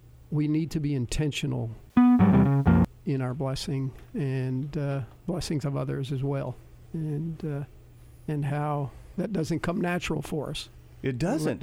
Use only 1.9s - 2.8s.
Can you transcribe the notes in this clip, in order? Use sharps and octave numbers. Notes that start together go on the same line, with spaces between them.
B3
G#2 F#3 G3
E2 C3 G3
C#3
C2 F#2 F3 A#3